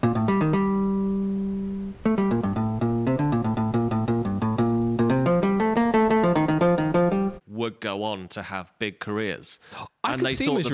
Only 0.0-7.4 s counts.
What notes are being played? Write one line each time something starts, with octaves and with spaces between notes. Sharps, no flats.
A#2
A2
G3
D#3
G3
A3
G3
A#2
G2
A2
A#2
C3
D3
A#2
A2
A2
A#2
A2
A#2
G2
A2
A#2
A#2
C3
F3
G3
A3
A#3
A3
A3
F3
D#3
D#3
F3
D#3
F3
G3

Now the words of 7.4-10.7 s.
would go on to have big careers, I and could they see thought as that